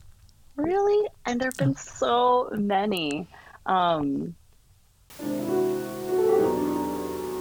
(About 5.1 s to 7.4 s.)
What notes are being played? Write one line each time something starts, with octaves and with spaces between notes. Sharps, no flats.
C3 D#3 G#3 D4
E4
F#4
F#4
A4
G4
E2 B2 F#3 B3 D#4
D4
D#4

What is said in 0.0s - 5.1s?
Really? And there have been so many. Um,